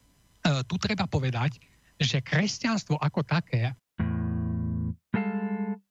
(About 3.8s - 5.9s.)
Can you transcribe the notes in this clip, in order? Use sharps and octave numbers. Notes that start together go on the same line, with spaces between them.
E2 A2
G3 G#3 A4 F5 A5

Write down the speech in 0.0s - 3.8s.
tu treba povedať, že kresťanstvo ako také,